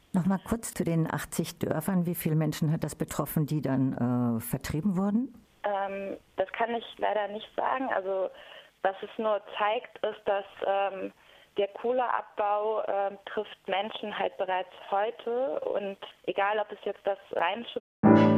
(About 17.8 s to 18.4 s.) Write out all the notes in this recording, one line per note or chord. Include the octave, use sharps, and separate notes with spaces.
A2 E3 G3 D4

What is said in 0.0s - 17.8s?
Nochmal kurz zu den 80 Dörfern. Wie viele Menschen hat das betroffen, die dann äh, vertrieben wurden? Ähm, das kann ich leider nicht sagen. Also was es nur zeigt, ist, dass ähm, der Kohleabbau äh, trifft Menschen halt bereits heute und egal, ob es jetzt das rheinische